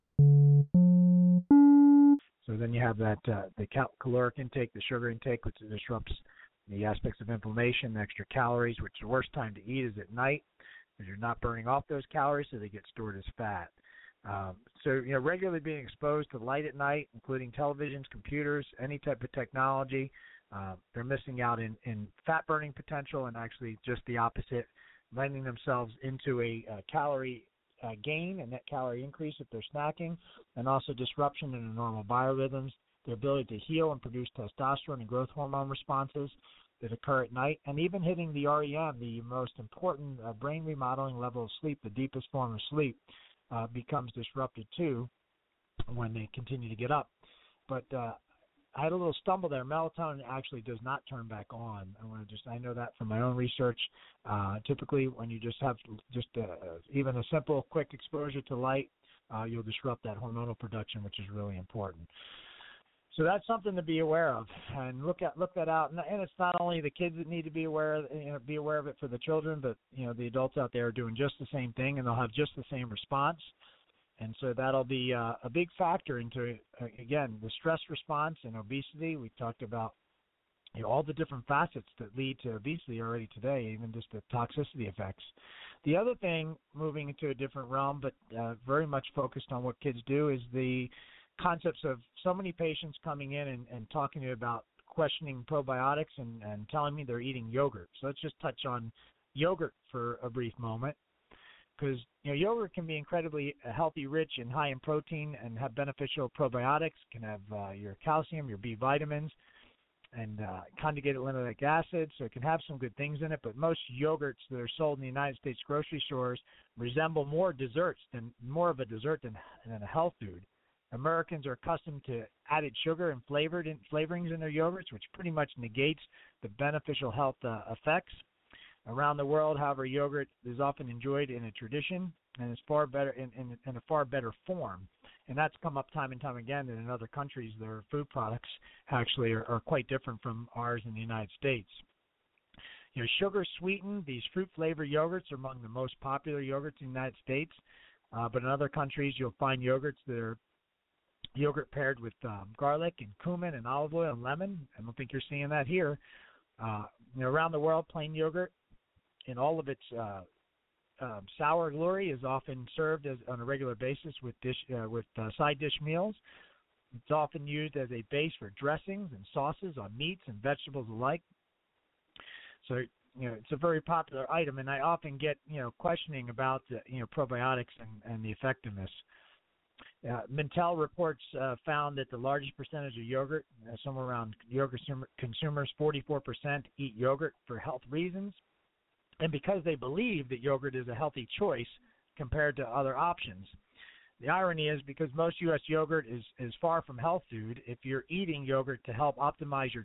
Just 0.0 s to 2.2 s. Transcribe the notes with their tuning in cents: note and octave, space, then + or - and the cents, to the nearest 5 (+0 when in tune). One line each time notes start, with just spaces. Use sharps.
D3 -40
F3 +40
D4 -45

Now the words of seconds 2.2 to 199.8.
So then you have that uh, the cal- caloric intake, the sugar intake, which disrupts the aspects of inflammation, the extra calories, which the worst time to eat is at night because you're not burning off those calories, so they get stored as fat. Um, so, you know, regularly being exposed to light at night, including televisions, computers, any type of technology, uh, they're missing out in, in fat burning potential and actually just the opposite, lending themselves into a, a calorie uh, gain, a net calorie increase if they're snacking, and also disruption in the normal biorhythms, their ability to heal and produce testosterone and growth hormone responses that occur at night, and even hitting the REM, the most important uh, brain remodeling level of sleep, the deepest form of sleep uh, becomes disrupted too when they continue to get up. But uh, I had a little stumble there. Melatonin actually does not turn back on. I want to just I know that from my own research. Uh, typically, when you just have just a, even a simple quick exposure to light, uh, you'll disrupt that hormonal production, which is really important. So that's something to be aware of and look at look that out. And, it's not only the kids that need to be aware of, you know be aware of it for the children but you know the adults out there are doing just the same thing and they'll have just the same response. And so that'll be uh, a big factor into uh, again the stress response and obesity. We talked about you know, all the different facets that lead to obesity already today, even just the toxicity effects. The other thing, moving into a different realm, but uh, very much focused on what kids do, is the concepts of so many patients coming in and, and talking to me about questioning probiotics and, and telling me they're eating yogurt. So let's just touch on yogurt for a brief moment. Because you know yogurt can be incredibly healthy, rich, and high in protein, and have beneficial probiotics. Can have uh, your calcium, your B vitamins, and uh, conjugated linoleic acid, so it can have some good things in it. But most yogurts that are sold in the United States grocery stores resemble more desserts than more of a dessert than, than a health food. Americans are accustomed to added sugar and flavored in, flavorings in their yogurts, which pretty much negates the beneficial health uh, effects. Around the world, however, yogurt is often enjoyed in a tradition and is far better in, in, in a far better form and that's come up time and time again that in other countries their food products actually are, are quite different from ours in the United States. You know, sugar sweetened, these fruit flavored yogurts are among the most popular yogurts in the United States. Uh, but in other countries, you'll find yogurts that are yogurt paired with um, garlic and cumin and olive oil and lemon. I don't think you're seeing that here. Uh, you know, around the world, plain yogurt in all of its uh, um, sour glory is often served as on a regular basis with dish uh, with uh, side dish meals. It's often used as a base for dressings and sauces on meats and vegetables alike. So you know it's a very popular item, and I often get you know questioning about the, you know probiotics and, and the effectiveness. Uh, Mintel reports uh, found that the largest percentage of yogurt, uh, somewhere around yogurt consumers, 44% eat yogurt for health reasons and because they believe that yogurt is a healthy choice compared to other options. The irony is because most U.S. yogurt is, is far from health food, if you're eating yogurt to help optimize your